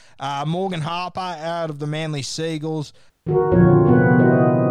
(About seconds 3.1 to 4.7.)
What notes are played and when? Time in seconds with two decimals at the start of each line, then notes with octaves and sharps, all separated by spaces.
3.27 D#3 F#4 A#4
3.52 A#2 D3 F3 C4 F4 C#5
3.85 C3 B3 B4 F#5
4.18 E4 F#4 C5 D#5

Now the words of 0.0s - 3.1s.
Uh, Morgan Harper out of the Manly Seagulls,